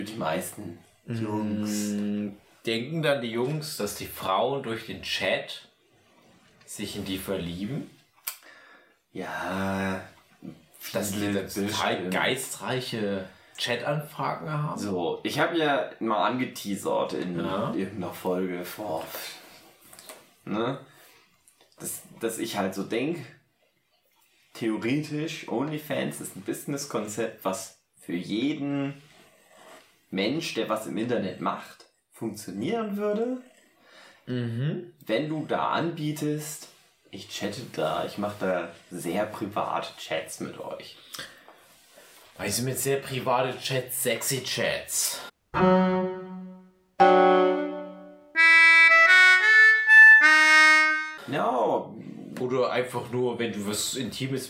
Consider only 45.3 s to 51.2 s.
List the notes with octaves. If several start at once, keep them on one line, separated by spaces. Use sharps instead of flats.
F#3
F#3 D4 G5
E4
E5
F#4
A4
A5
D#4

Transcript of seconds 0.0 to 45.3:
die meisten Jungs. Denken dann die Jungs, dass die Frauen durch den Chat sich in die verlieben? Ja, Dass die total geistreiche Chat-Anfragen haben? So, ich habe ja mal angeteasert in Ja. irgendeiner Folge vor, ne, dass, dass ich halt so denk, theoretisch OnlyFans ist ein Businesskonzept, was für jeden Mensch, der was im Internet macht, funktionieren würde, wenn du da anbietest, ich chatte da, ich mache da sehr private Chats mit euch. Weißt du, mit sehr private Chats, sexy Chats.